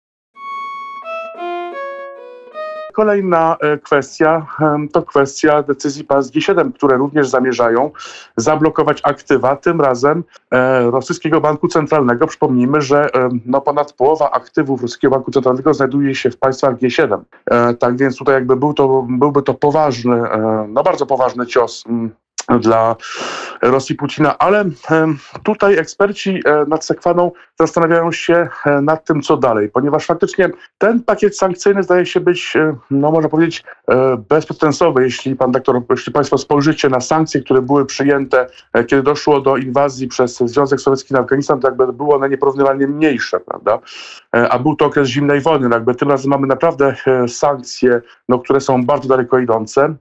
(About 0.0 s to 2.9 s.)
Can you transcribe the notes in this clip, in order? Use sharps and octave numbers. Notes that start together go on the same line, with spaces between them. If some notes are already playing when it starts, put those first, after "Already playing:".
C#6
E5
F4
C#5
B4
D#5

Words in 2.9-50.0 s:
kolejna kwestia to kwestia decyzji państw G7, które również zamierzają zablokować aktywa, tym razem rosyjskiego banku centralnego. Przypomnijmy, że no ponad połowa aktywów rosyjskiego banku centralnego znajduje się w państwach G7. Tak więc tutaj jakby był to, byłby to poważny, no bardzo poważny cios dla Rosji Putina, ale tutaj eksperci e, nad Sekwaną zastanawiają się e, nad tym, co dalej, ponieważ faktycznie ten pakiet sankcyjny zdaje się być, e, no można powiedzieć, bezpretensowy. Jeśli pan doktor, jeśli państwo spojrzycie na sankcje, które były przyjęte, kiedy doszło do inwazji przez Związek Sowiecki na Afganistan, to jakby było one nieporównywalnie mniejsze, prawda? A był to okres zimnej wojny, no jakby tym razem mamy naprawdę sankcje, no, które są bardzo daleko idące,